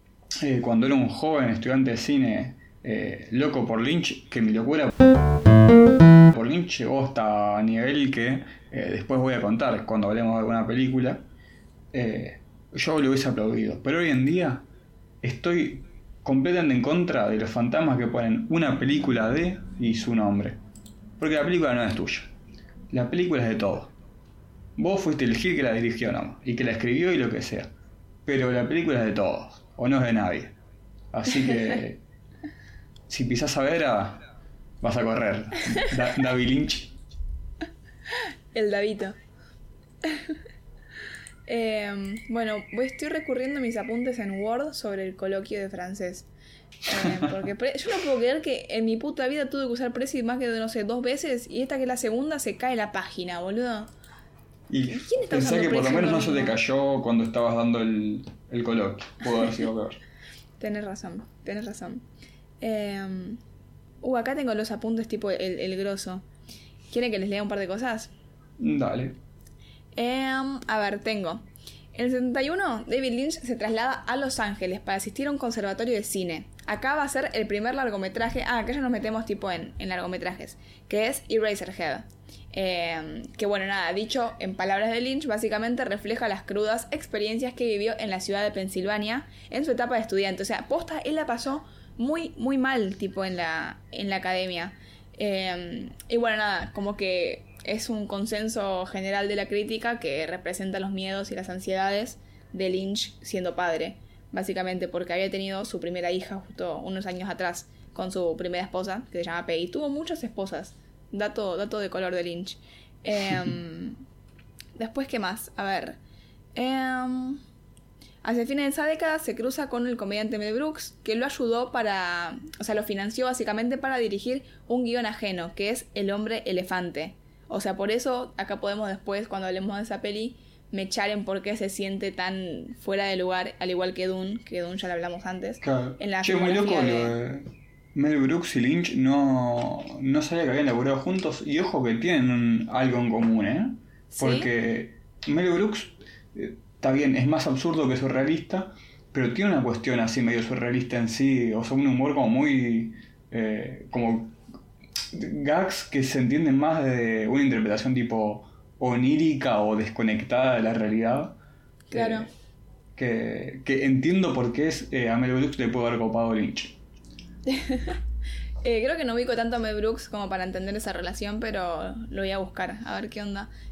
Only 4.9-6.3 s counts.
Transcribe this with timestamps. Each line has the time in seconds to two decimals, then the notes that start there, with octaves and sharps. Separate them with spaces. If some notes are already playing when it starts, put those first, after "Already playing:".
5.00 C4
5.15 D2
5.46 A2
5.69 A#3
5.86 C4
6.00 E3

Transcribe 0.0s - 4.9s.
eh, cuando era un joven estudiante de cine eh, loco por Lynch, que mi locura